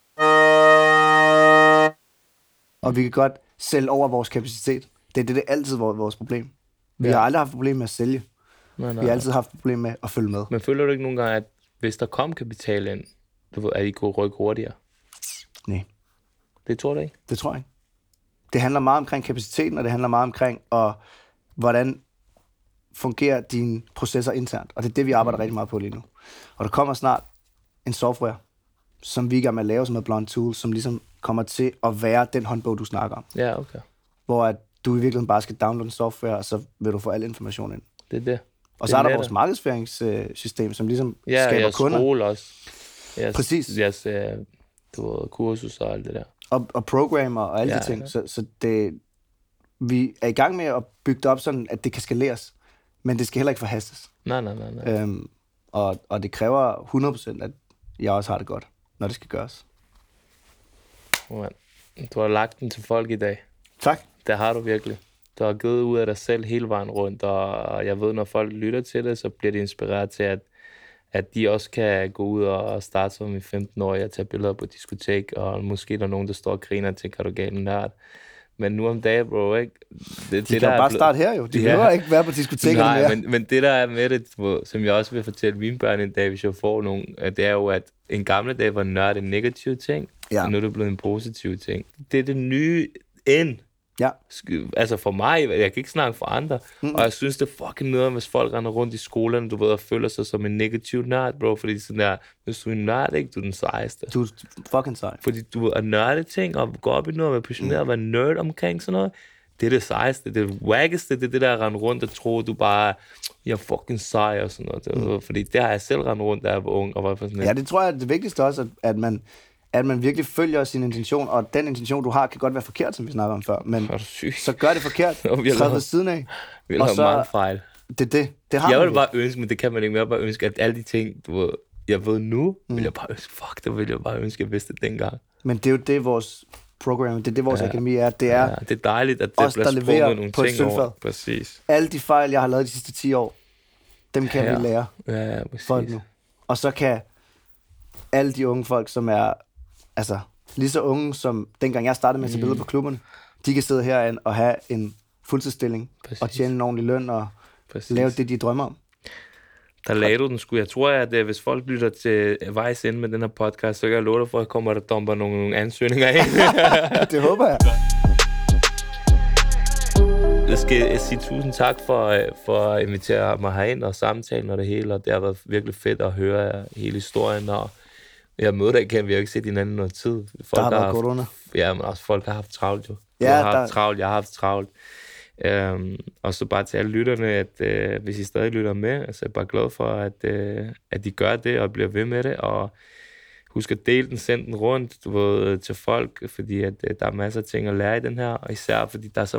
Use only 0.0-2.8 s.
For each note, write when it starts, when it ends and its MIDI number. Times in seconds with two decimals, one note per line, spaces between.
0.19 1.86 51
0.19 1.86 75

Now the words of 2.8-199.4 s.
og vi kan godt sælge over vores kapacitet. Det er det, det er altid vores, vores problem. Vi Ja. har aldrig haft problem med at sælge. Nej, nej. Vi har altid haft problem med at følge med. Men føler du ikke nogle gange, at hvis der kom kapital ind, du ved, at I kunne rykke hurtigere? Nej, Det tror du ikke? det tror jeg ikke. Det handler meget omkring kapaciteten, og det handler meget omkring, og hvordan fungerer dine processer internt. Og det er det, vi arbejder rigtig meget på lige nu. Og der kommer snart en software, som vi er i gang med at lave, som er Blond Tool, som ligesom kommer til at være den håndbog, du snakker om. Ja, okay. Hvor at du i virkeligheden bare skal downloade en software, og så vil du få al information ind. Det er det. Og Det så er der vores markedsføringssystem, som ligesom Ja, skaber jeres kunder. skole også. Jeres, Præcis. Jeres, øh, du ved, kursus og alt det der. og, og programmer og alle ja, de ting. ja. Så, så det, vi er i gang med at bygge det op sådan, at det kan skaleres, men det skal heller ikke forhastes. Nej, nej, nej, nej. Øhm, og, og det kræver 100%, at jeg også har det godt, når det skal gøres. Man. Du har lagt den til folk i dag. Tak. Det har du virkelig. Du har givet ud af dig selv hele vejen rundt, og jeg ved, når folk lytter til det, så bliver de inspireret til, at, at de også kan gå ud og starte som i 15 år og tage billeder på diskotek, og måske er der nogen, der står og griner tænker, er du galt nørd? Men nu om dagen, bro, ikke? Det, De det, kan der jo er bare blevet- starte her jo. De Ja. behøver ikke være på diskotekerne Nej, mere. men, men det der er med det, som jeg også vil fortælle mine børn en dag, hvis jeg får nogen, det er jo, at en gamle dag var nørd en negativ ting, Ja. og nu er det blevet en positiv ting. Det er det nye end. Ja. Altså for mig, jeg kan ikke snakke for andre, mm. og jeg synes, det er fucking nederen, hvis folk render rundt i skolerne, du ved, og føler sig som en negativ nørd, bro, fordi sådan der, hvis du er en nørd, ikke, du er den sejeste. Du er fucking sej. Fordi du er nørde ting, og gå op i noget, og være passioneret, og være nerd omkring sådan noget, det er det sejeste, det er det det er det der at rende rundt og tro, du bare jeg er fucking sej og sådan noget. Mm. Fordi det har jeg selv rendt rundt, da jeg var ung, og var sådan Ja, det tror jeg er det vigtigste også, at, at, man, at man virkelig følger sin intention, og den intention, du har, kan godt være forkert, som vi snakker om før, men så gør det forkert. Nå, vi har lavet- siden af. Vi har og lavet mange fejl. Det det. Det har Jeg man vil bare ønske, men det kan man ikke, vil bare ønske, at alle de ting, du jeg ved nu, mm. vil jeg bare ønske, fuck, det vil jeg bare ønske, jeg vidste dengang. Men det er jo det, vores program, det er det, vores ja. Akademi er. Det er Ja, det er dejligt, at det os, bliver sprunget nogle på ting sølvfad. over. Præcis. alle de fejl, jeg har lavet de sidste 10 år, dem kan Ja. vi lære Ja, ja, præcis. folk nu. Og så kan alle de unge folk, som er altså, lige så unge som dengang jeg startede med at tage billeder på klubberne, de kan sidde herinde og have en fuldtidsstilling Præcis. og tjene en ordentlig løn og Præcis. lave det, de drømmer om. Der lagde du den sgu. Jeg tror, at øh, hvis folk lytter til vejs ind med den her podcast, så kan jeg love dig for, at kommer der dumper nogle, nogle ansøgninger ind. det håber jeg. Jeg skal sige tusind tak for, øh, for at invitere mig herind og samtalen og det hele, og det har været virkelig fedt at høre hele historien, og jeg møder dig igen, vi har ikke set hinanden i noget tid. Folk Der har været haft, corona. Ja, men også folk har haft travlt jo. Ja, du har haft der- travlt, jeg har haft travlt. Um, og så bare til alle lytterne, at uh, hvis I stadig lytter med, så er jeg bare glad for, at, uh, at de gør det og bliver ved med det, og husk at dele den, send den rundt du ved, til folk, fordi at, uh, der er masser af ting at lære i den her, og især fordi der er så